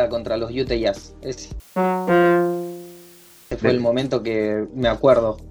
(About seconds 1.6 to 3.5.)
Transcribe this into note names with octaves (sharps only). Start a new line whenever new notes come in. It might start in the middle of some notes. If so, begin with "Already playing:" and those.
F#3
F3